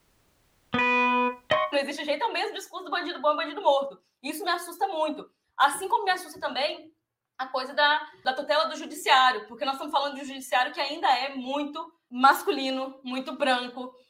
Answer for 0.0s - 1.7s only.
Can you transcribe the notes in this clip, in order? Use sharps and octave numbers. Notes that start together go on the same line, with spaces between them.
B3 B4
D#5 F#5 C6 C#6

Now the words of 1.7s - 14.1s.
não existe jeito, é o mesmo discurso do bandido bom e bandido morto, isso me assusta muito, assim como me assusta também a coisa da, da tutela do judiciário, porque nós estamos falando de um judiciário que ainda é muito masculino, muito branco,